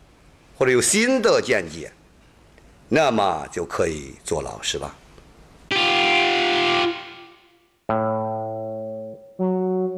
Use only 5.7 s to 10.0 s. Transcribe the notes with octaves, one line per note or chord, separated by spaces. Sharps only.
F4 G4
A2
F#3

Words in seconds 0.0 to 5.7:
或者有新的见解。那么就可以做老师了。